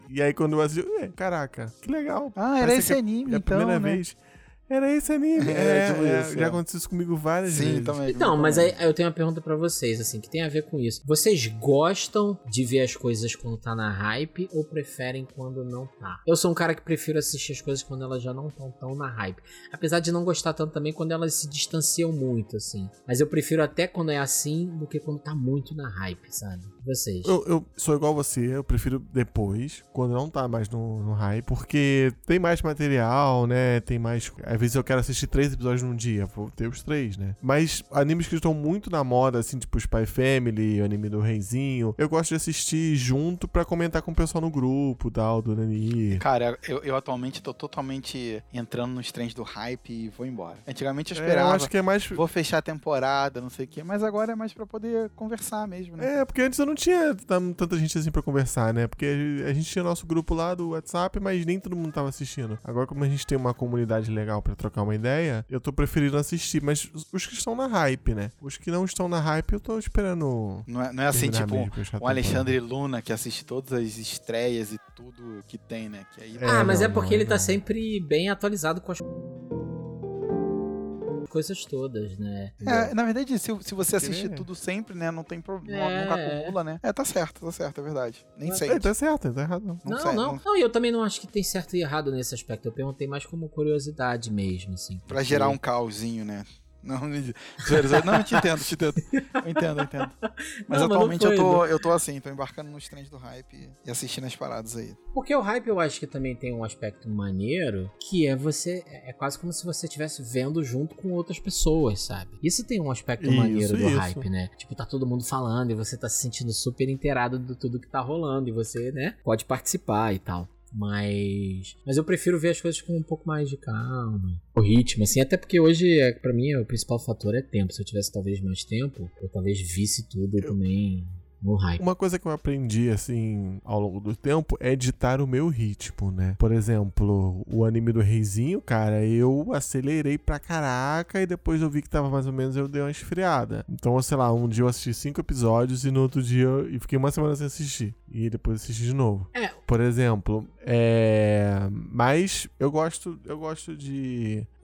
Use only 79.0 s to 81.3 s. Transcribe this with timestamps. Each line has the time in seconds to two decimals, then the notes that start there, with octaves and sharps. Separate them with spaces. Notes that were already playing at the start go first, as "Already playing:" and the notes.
Already playing: E2 C3 F3 C5
79.51 E1 E2 E3 A#4
80.03 G4
80.22 A4
80.29 D2 D3 F3 G4
81.01 A4
81.07 D3 A#4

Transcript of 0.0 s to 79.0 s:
E aí quando eu assisti, caraca, que legal. Ah, era esse anime, é a então. primeira né? vez. Era esse anime. É, tipo é, isso, já é. aconteceu isso comigo várias Sim, vezes. Também. Então, mas aí eu tenho uma pergunta para vocês, assim, que tem a ver com isso. Vocês gostam de ver as coisas quando tá na hype ou preferem quando não tá? Eu sou um cara que prefiro assistir as coisas quando elas já não estão tão na hype. Apesar de não gostar tanto também quando elas se distanciam muito, assim. Mas eu prefiro até quando é assim do que quando tá muito na hype, sabe? Vocês. Eu, eu sou igual você, eu prefiro depois, quando não tá mais no, no hype, porque tem mais material, né? Tem mais às vezes eu quero assistir três episódios num dia, vou ter os três, né? Mas animes que estão muito na moda, assim, tipo Spy Family, o anime do Reizinho, eu gosto de assistir junto para comentar com o pessoal no grupo, tal, do Nani. Cara, eu, eu atualmente tô totalmente entrando nos trens do hype e vou embora. Antigamente eu esperava. É, eu acho que é mais. Vou fechar a temporada, não sei o quê, mas agora é mais para poder conversar mesmo, né? É, porque antes eu não tinha tanta gente assim para conversar, né? Porque a gente tinha nosso grupo lá do WhatsApp, mas nem todo mundo tava assistindo. Agora, como a gente tem uma comunidade legal para trocar uma ideia, eu tô preferindo assistir. Mas os que estão na hype, né? Os que não estão na hype, eu tô esperando. Não é, não é assim, tipo, o Alexandre Luna, que assiste todas as estreias e tudo que tem, né? Que aí... É, ah, mas é não, é porque não, ele tá sempre bem atualizado com as